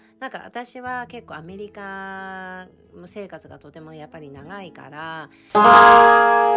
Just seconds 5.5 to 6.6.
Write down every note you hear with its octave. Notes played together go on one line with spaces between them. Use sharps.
G#3
A#3
G#4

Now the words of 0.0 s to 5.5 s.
なんか私は結構アメリカの生活がとてもやっぱり長いから、